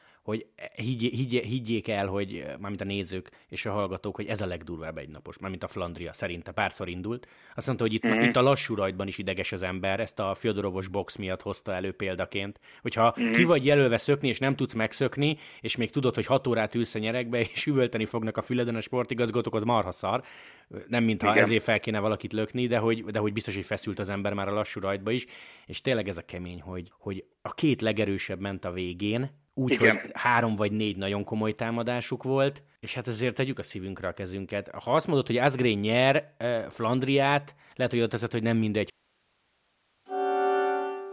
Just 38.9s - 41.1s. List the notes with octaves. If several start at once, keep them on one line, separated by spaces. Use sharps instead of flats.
C#4 D4 G4 F#5